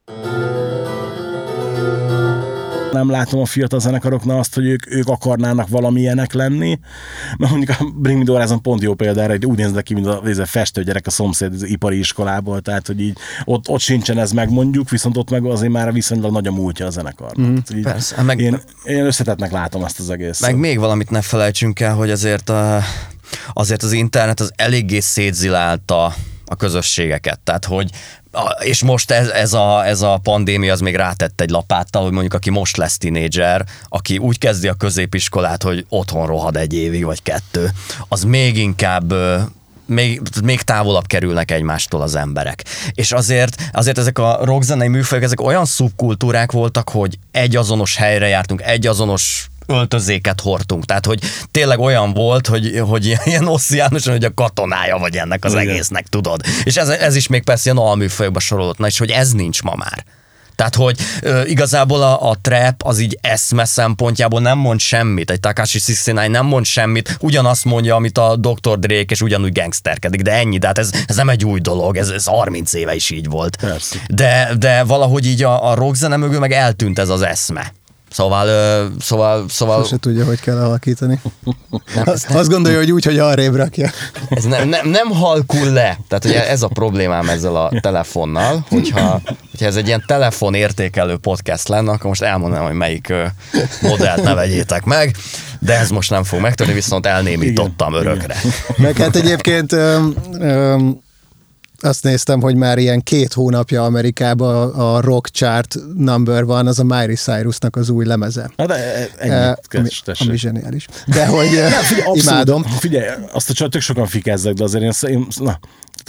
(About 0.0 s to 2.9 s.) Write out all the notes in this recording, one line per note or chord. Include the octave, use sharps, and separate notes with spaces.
A2
B2 F4 A4
B2
E3
C3
A2 G4 B4
E3
F3
C3
B2 A4
B2 B4
B2 F4 A4
B2
F3 D4 F4
C3
C3
F3
E3 C4 E4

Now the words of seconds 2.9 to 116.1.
nem látom a fiatal zenekaroknál azt, hogy ők, ők akarnának valamilyenek lenni. Mert mondjuk a Bring Me the Horizon pont jó példára, hogy úgy néznek ki, mint a, a festőgyerek a szomszéd az ipari iskolából, tehát hogy így ott, ott sincsen ez meg mondjuk, viszont ott meg azért már viszonylag nagy a múltja a zenekar. Mm, így persze, meg, én, én összetetnek látom ezt az egész. Meg még valamit ne felejtsünk el, hogy azért, a, azért az internet az eléggé szétzilálta a közösségeket. Tehát, hogy és most ez, ez, a, ez a pandémia az még rátett egy lapáttal, hogy mondjuk aki most lesz tinédzser, aki úgy kezdi a középiskolát, hogy otthon rohad egy évig vagy kettő, az még inkább még, még távolabb kerülnek egymástól az emberek. És azért, azért ezek a rockzenei műfajok, ezek olyan szubkultúrák voltak, hogy egy azonos helyre jártunk, egy azonos öltözéket hordtunk. Tehát, hogy tényleg olyan volt, hogy, hogy ilyen ossziánosan, hogy a katonája vagy ennek az Igen. egésznek, tudod. És ez, ez is még persze ilyen alműfajokba sorolott, na és hogy ez nincs ma már. Tehát, hogy ö, igazából a, a trap az így eszme szempontjából nem mond semmit, egy Takashi 69 nem mond semmit, ugyanazt mondja, amit a Dr. Drake, és ugyanúgy gangsterkedik, de ennyi, de hát ez, ez nem egy új dolog, ez, ez 30 éve is így volt. Persze. De, de valahogy így a, a rockzene mögül meg eltűnt ez az eszme. Szóval, szóval, szóval... Sose tudja, hogy kell alakítani. Nem, azt, nem, azt gondolja, hogy úgy, hogy arrébb rakja. Ez nem, nem, nem halkul le. Tehát ugye ez a problémám ezzel a telefonnal, hogyha, hogyha ez egy ilyen telefon értékelő podcast lenne, akkor most elmondanám, hogy melyik modellt ne vegyétek meg, de ez most nem fog megtörni, viszont elnémítottam Igen. örökre. Meg hát egyébként öm, öm, azt néztem, hogy már ilyen két hónapja Amerikában a rock chart number van, az a Miley Cyrusnak az új lemeze. Na de e, ennyi, uh, ami, ami zseniális. De hogy nem, figyelj, abszolút, imádom. Figyelj, azt a tök sokan fikázzak, de azért én, én na,